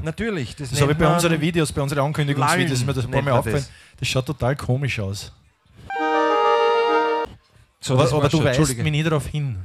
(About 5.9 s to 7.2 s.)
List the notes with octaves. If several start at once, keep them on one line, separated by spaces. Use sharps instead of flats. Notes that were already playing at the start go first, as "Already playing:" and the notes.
Already playing: G5
D#4 A#4
D5
G#4
D5
G#4
F5
D#4
D5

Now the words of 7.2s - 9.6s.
So, aber aber du weist mich nie darauf hin.